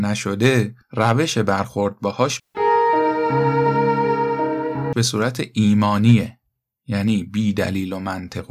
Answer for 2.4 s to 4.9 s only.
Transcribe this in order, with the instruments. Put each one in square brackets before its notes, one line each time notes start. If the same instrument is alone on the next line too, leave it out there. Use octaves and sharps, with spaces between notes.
[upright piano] G#4 [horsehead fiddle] A#4
[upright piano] D#4
C#3
G#3
G#4
D#4
C#3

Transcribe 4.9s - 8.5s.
به صورت ایمانیه یعنی بی دلیل و منطق